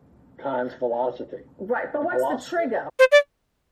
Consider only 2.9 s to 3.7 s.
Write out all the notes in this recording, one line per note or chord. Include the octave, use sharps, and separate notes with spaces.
C5
D5